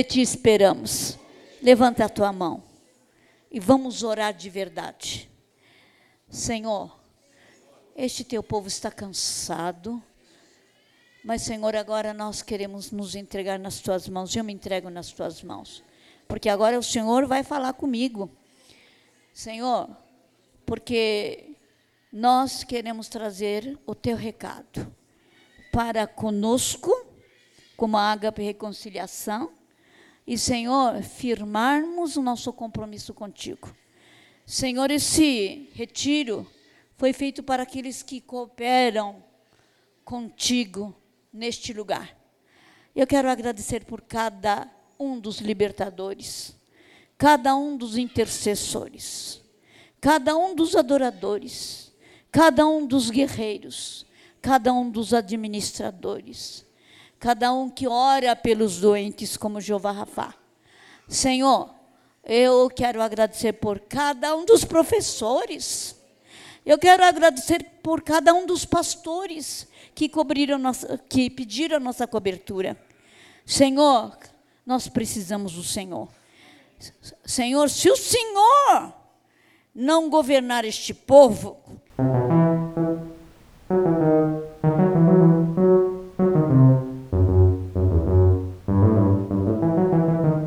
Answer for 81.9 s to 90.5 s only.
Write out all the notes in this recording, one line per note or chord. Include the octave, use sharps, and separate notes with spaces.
C3
B2
E3
E3
F#3
E3
D#3
D#3
F#3
E3
F#3
E3
F#3
F#3
D#3
C3
F#2
F#2
F#2
E2
F#2
G2
A2
G2
G2
A2
E3
F#3
E3
E3
D#3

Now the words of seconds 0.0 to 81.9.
ti esperamos. Levanta a tua mão e vamos orar de verdade. Senhor, este teu povo está cansado, mas Senhor, agora nós queremos nos entregar nas tuas mãos. Eu me entrego nas tuas mãos, porque agora o Senhor vai falar comigo. Senhor, porque nós queremos trazer o teu recado para conosco, como a Ágape Reconciliação, e, Senhor, firmarmos o nosso compromisso contigo. Senhor, esse retiro foi feito para aqueles que cooperam contigo neste lugar. Eu quero agradecer por cada um dos libertadores, cada um dos intercessores, cada um dos adoradores, cada um dos guerreiros, cada um dos administradores, cada um que ora pelos doentes, como Jeová Rafá. Senhor, eu quero agradecer por cada um dos professores. Eu quero agradecer por cada um dos pastores que cobriram nossa, que pediram nossa cobertura. Senhor, nós precisamos do Senhor. Senhor, se o Senhor não governar este povo,